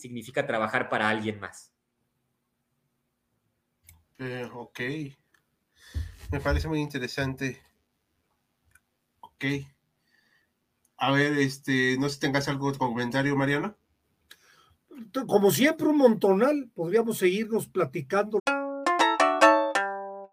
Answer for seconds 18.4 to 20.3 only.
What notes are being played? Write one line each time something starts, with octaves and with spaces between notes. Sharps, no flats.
C#4
F4
E4 A4 A#5
D4 F#4 D5 E5
D#4 C#5 E5 A5
G3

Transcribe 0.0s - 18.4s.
significa trabajar para alguien más. Eh, ok. Me parece muy interesante. Ok. A ver, este, no sé si tengas algo de comentario, Mariano. Como siempre, un montonal. Podríamos seguirnos platicando